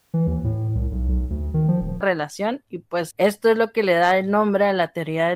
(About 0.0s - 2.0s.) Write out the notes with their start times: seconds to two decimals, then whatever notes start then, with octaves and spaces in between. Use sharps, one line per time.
0.14 E3
0.27 D#2
0.44 A2
0.75 C2
0.91 B1
1.09 B1
1.30 D2
1.54 D#3
1.68 F3
1.80 D#1